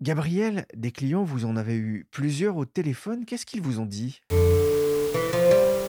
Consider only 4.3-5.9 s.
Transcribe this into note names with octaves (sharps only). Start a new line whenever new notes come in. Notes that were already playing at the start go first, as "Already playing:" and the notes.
Already playing: F2 D3
E3
F3
G3